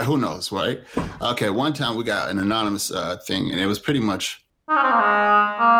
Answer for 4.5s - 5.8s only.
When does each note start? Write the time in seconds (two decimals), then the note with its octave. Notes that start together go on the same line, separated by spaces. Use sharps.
4.69 D#4
4.76 C#4
4.83 C4
4.92 A#3
5.00 G#3
5.60 A#3